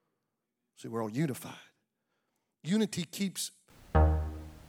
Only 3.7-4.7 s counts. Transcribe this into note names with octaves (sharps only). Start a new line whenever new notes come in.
D#2 D#3